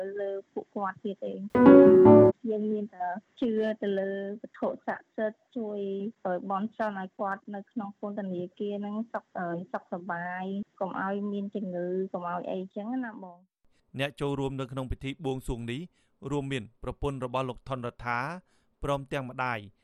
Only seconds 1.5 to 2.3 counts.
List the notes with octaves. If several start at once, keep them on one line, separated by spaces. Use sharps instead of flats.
B3
F#3 C#4
F#3
A2 D4